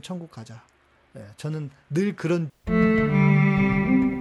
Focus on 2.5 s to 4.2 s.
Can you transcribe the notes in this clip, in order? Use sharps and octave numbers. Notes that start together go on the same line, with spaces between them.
F3 A3
E3
D3
G3
C3
D3
C4
B3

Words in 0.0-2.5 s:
천국 가자. 예. 저는 늘 그런